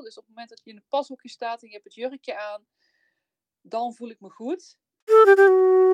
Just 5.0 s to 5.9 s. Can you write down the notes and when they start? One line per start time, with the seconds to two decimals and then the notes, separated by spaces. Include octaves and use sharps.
5.09 A4
5.26 G4
5.37 G4
5.48 F#4